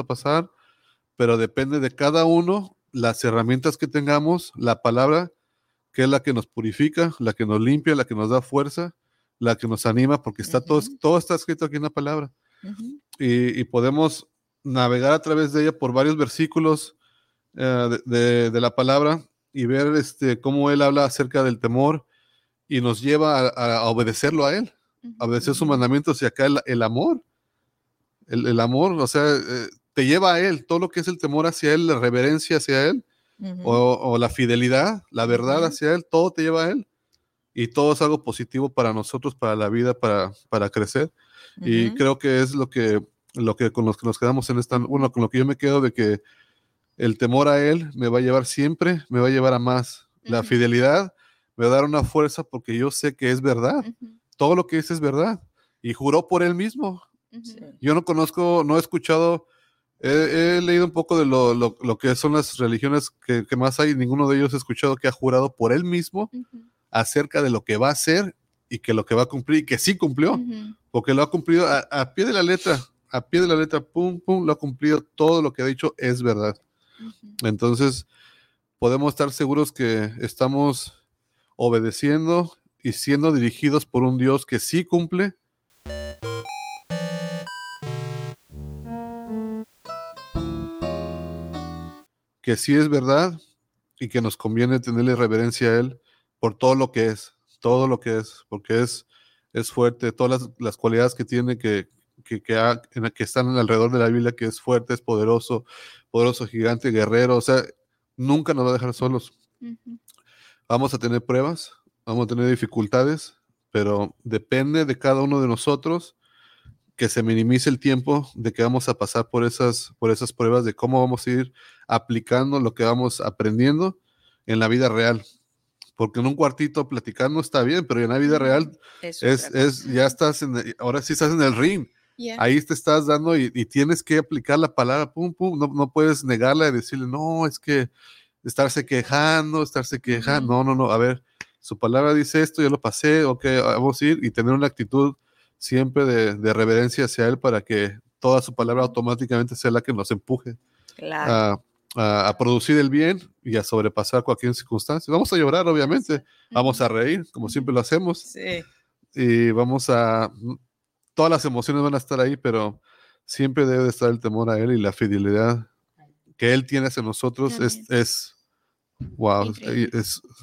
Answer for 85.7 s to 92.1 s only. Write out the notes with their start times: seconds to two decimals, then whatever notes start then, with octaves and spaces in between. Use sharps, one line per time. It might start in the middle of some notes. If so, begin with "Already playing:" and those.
85.86 D2 D5
86.23 A2 A#4 C6
86.45 G5 G#5
86.90 E3 F3 D5
87.47 B5 G6
87.82 B2 D3
88.51 D2
88.88 A#3
89.27 A3
89.85 B4 E5
90.17 C5
90.35 A1 D2 E3 F3 E4
90.82 E2 F3 G#3 C#5
91.53 D4 F#4